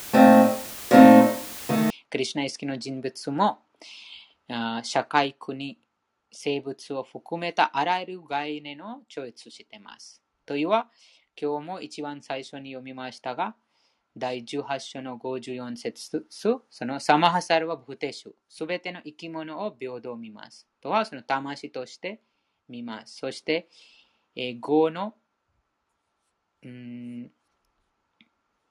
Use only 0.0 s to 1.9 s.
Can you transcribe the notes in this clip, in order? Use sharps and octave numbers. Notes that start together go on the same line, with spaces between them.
A#2 A3 C4 D#4
A#2 A3 C4 D#4
D#3 A3 D#4